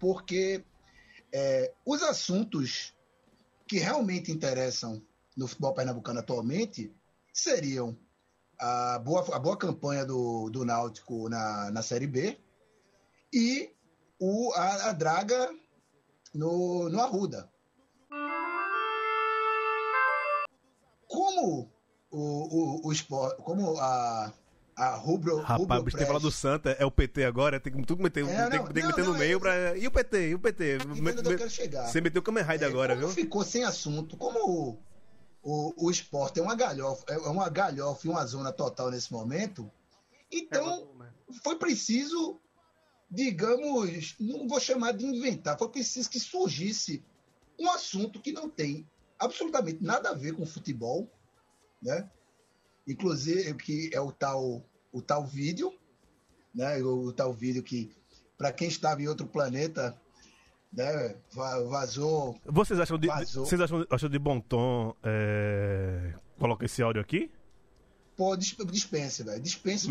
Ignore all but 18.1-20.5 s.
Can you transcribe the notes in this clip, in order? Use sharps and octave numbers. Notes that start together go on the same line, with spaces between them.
D4 D6
E4 C7
F4 C7
G4 D6
A4 F6
D6
C7
D6
D6
D6
D6
D6
C5 C7
D5 C7
D5 D6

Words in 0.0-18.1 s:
Porque é, os assuntos que realmente interessam no futebol pernambucano atualmente seriam a boa, a boa campanha do, do Náutico na, na Série B e o, a, a draga no, no Arruda.